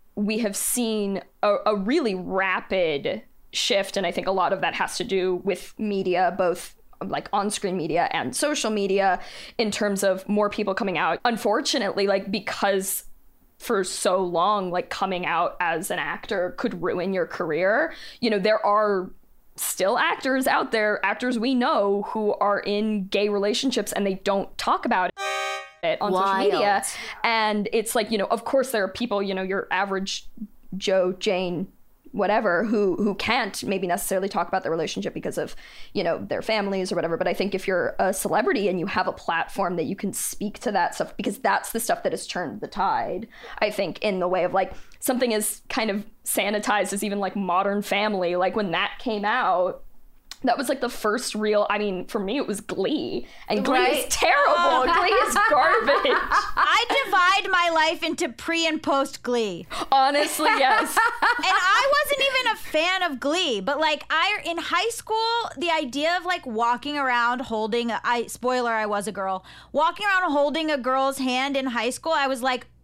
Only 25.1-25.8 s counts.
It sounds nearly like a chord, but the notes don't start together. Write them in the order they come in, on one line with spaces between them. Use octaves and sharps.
G4 D#5 C#5